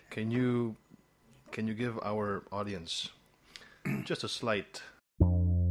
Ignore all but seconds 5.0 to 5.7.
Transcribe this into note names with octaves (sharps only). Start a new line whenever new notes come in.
F2 D4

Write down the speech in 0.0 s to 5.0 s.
Can you can you give our audience just a slight